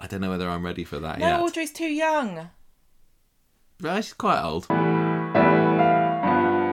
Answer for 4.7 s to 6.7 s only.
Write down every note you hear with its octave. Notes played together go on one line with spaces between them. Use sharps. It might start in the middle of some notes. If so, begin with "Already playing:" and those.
Already playing: A2 E3 G3 B3 E5
A2 E3 G3 B3 E5
F5
G2 F3 B3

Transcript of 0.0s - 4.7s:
I don't know whether I'm ready for that No, yet. No, Audrey's too young. Right, she's quite old.